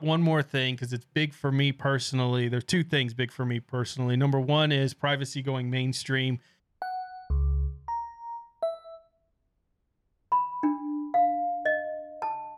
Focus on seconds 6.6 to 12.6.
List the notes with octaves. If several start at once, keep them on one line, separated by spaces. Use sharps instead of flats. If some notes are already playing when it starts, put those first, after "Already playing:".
F#5
C#2
A#5
E5
B5
D4
F5
D#5
A5